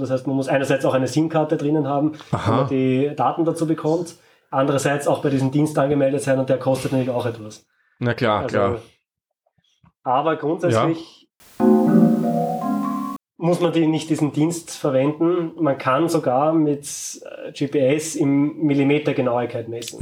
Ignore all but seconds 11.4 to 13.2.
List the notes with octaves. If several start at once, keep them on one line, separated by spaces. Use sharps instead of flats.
A3 B3 D#4 F#4 C5 A5
E3 F3 G3 A3 A#3 G4
B4 C#5 D5 F5
F#5
G#3 B3 C#4 C6
C6 C#6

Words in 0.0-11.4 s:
Das heißt, man muss einerseits auch eine SIM-Karte drinnen haben, wo Aha. man die Daten dazu bekommt. Andererseits auch bei diesem Dienst angemeldet sein und der kostet natürlich auch etwas. Na klar, Also, klar. Aber grundsätzlich